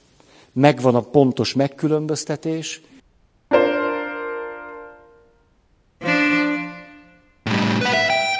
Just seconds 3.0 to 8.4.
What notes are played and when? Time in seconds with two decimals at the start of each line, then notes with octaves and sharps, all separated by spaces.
3.51 D4 F4 A#4 C5
6.02 F3 D4
7.46 A2 G3
7.81 B4 F#5
7.93 E5
8.10 G5